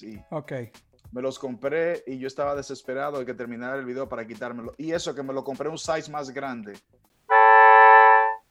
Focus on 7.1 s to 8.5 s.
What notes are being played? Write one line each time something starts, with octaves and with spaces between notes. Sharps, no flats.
A4 C#5 G5 A5 B5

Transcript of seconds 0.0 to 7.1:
Y, ok me los compré y yo estaba desesperado de que terminara el video para quitármelo. Y eso que me lo compré un size más grande.